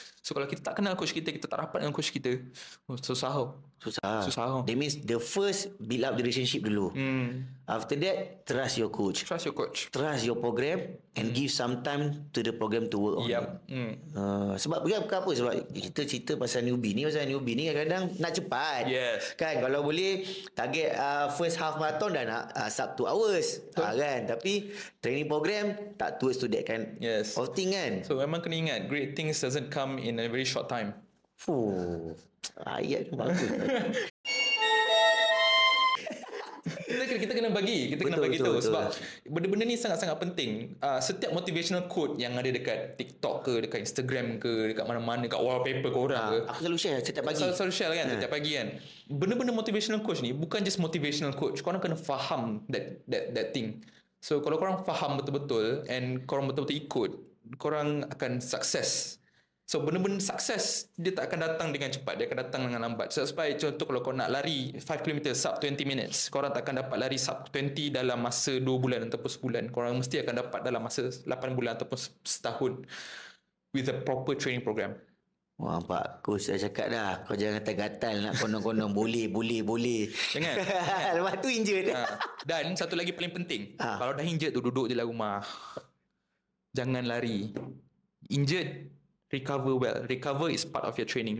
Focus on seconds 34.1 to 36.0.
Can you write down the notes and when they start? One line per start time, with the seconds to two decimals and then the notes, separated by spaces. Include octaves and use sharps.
34.27 C#7 F7
34.58 A4 A#6
34.89 E5 A#6
35.34 C6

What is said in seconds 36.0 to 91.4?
kita, kena- kita kena bagi kita kena Betul, bagi betul, tahu betul. sebab benda-benda ni sangat-sangat penting uh, setiap motivational quote yang ada dekat TikTok ke dekat Instagram ke dekat mana-mana dekat wallpaper korang ke aku selalu share setiap pagi. Selalu, selalu share lah kan Setiap pagi kan Benda-benda motivational coach ni Bukan just motivational coach Korang kena faham That that that thing So kalau korang faham betul-betul And korang betul-betul ikut Korang akan sukses So benda-benda sukses Dia tak akan datang dengan cepat Dia akan datang dengan lambat so, Supaya contoh kalau kau nak lari 5km sub 20 minutes Korang tak akan dapat lari sub 20 Dalam masa 2 bulan Ataupun sebulan Korang mesti akan dapat Dalam masa 8 bulan Ataupun setahun With a proper training program Wah, nampak coach dah cakap dah. Kau jangan gatal-gatal nak konon-konon boleh, boleh, boleh. Jangan. Lepas tu injured. Ha. Dan satu lagi paling penting, Ha. kalau dah injured tu duduk je lah rumah. Jangan lari. Injured, recover well. Recover is part of your training.